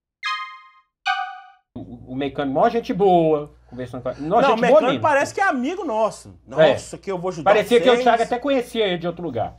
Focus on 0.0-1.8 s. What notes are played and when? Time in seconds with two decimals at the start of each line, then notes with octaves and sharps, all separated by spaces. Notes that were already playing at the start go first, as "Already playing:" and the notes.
0.23 C6 D#6 G#6 A#6 C7
1.06 F#5 G5 D6 D#6 F#6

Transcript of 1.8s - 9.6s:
O, o mecânico, mó gente boa, conversando com a. Não, Não, o gente boa mecânico mesmo. parece que é amigo nosso. Nossa, que eu vou ajudar Parecia que o vocês. Thiago até conhecia ele de outro lugar.